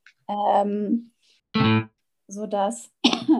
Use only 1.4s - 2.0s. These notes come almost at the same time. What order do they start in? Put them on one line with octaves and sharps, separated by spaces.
A3 C3 A2